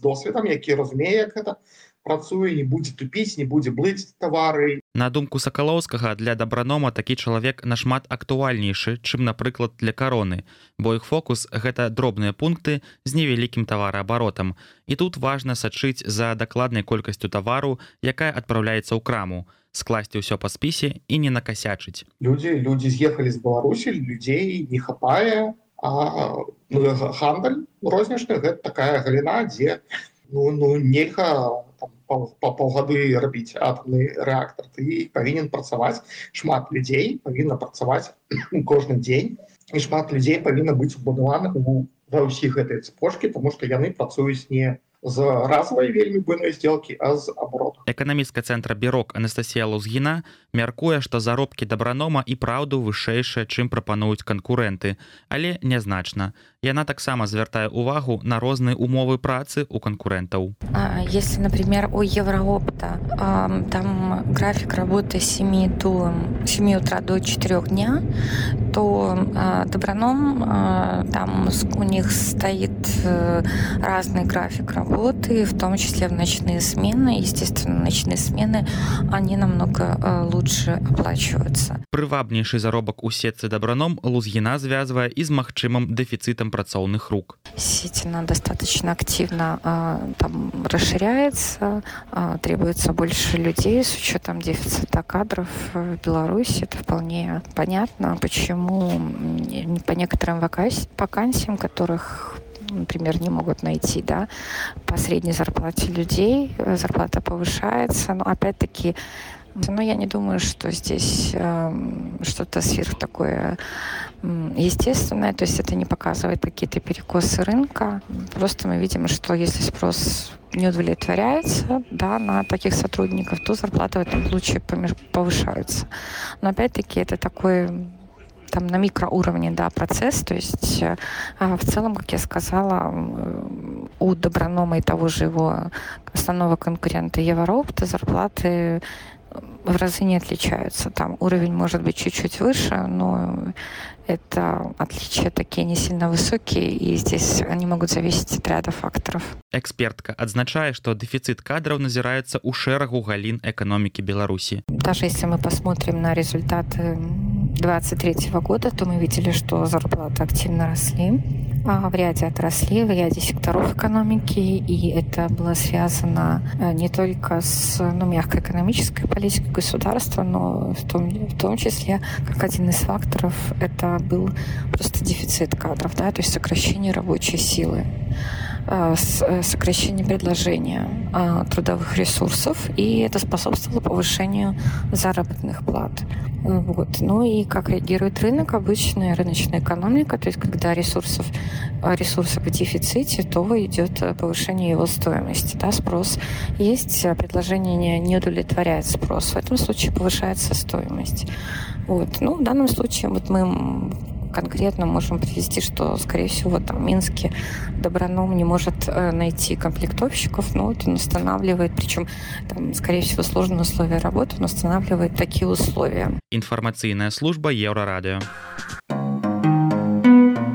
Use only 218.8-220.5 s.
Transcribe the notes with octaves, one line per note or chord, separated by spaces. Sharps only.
C#2
G#2
D#3
G#2
B3
A#2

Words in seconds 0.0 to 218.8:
досведам які разумее як гэта працуе не будзе тупіць не будзе блыць тавары. На думку сакалоўскага для дабранома такі чалавек нашмат актуальнейшы чым напрыклад для кароны бо іх фокус гэта дробныя пункты з невялікім тавараабаротам. І тут важна сачыць за дакладнай колькасцю тавару якая адпраўляецца ў краму скласці ўсё па спісе і не накасячыць. Людзі людзі з'ехалі з беларусі людзей не хапае а ну, гандаль рознічны гэта такая галіна дзе ну, ну нельга па паўгады рабіць атомны рэактор ты павінен працаваць шмат людзей павінна працаваць кожны дзень і шмат людзей павінна быць убудаваны ва ўсіх гэтай цепочки тому что яны працуюць не з разовой вельмі буйной сделки а з оборот эканамістка центра бюрок Анастасія лузгіна мяркуе што заробкі дабранома і праўду вышэйшая чым прапануюць канкурэнты але нязначна яна таксама звяртае увагу на розныя умовы працы у канкурентаў если например у евроопта там график работы 7 до 7 утра до 4 дня то дабраном там у них стоит э, разный график работы в том числе в ночные смены. Естественно, ночные смены, они намного э, лучше оплачиваются. Прывабнейшы заробак у сетцы дабраном Лузгіна звязвае і з магчымым дэфіцытам працоўных рук. Сеть она достаточно активно э, там расширяется, э, требуется больше людей с учетом дефицита кадров в Беларуси. Это вполне понятно, почему по некоторым вакансиям, которых например, не могут найти, да, по средней зарплате людей, зарплата повышается, но опять-таки Но я не думаю, что здесь э, что-то сверх такое естественное, то есть это не показывает какие-то перекосы рынка. Просто мы видим, что если спрос не удовлетворяется да, на таких сотрудников, то зарплаты в этом случае повышаются. Но опять-таки это такой там на микроуровне да, процесс, то есть э, в целом, как я сказала, у Добронома и того же его основного конкурента Евроопта зарплаты в разы не отличаются. Там уровень может быть чуть-чуть выше, но это отличия такие не сильно высокие, и здесь они могут зависеть от ряда факторов. Экспертка адзначае, что дефицит кадров назирается у шэрагу галін экономики Беларуси. Даже если мы посмотрим на результаты 23 года, то мы видели, что зарплаты активно росли а в ряде отраслей, в ряде секторов экономики, и это было связано э, не только с ну, мягкой экономической политикой государства, но в том, в том числе, как один из факторов, это был просто дефицит кадров, да, то есть сокращение рабочей силы, сокращение предложения трудовых ресурсов, и это способствовало повышению заработных плат. Вот. Ну и как реагирует рынок, обычная рыночная экономика, то есть когда ресурсов, ресурсов в дефиците, то идет повышение его стоимости. Да, спрос есть, а предложение не, не удовлетворяет спрос. В этом случае повышается стоимость. Вот. Ну, в данном случае вот мы конкретно можем привести, что, скорее всего, там Минске Доброном не может э, найти комплектовщиков, но вот он устанавливает, причем, там, скорее всего, сложные условия работы, он устанавливает такие условия. Информационная служба Еврорадио.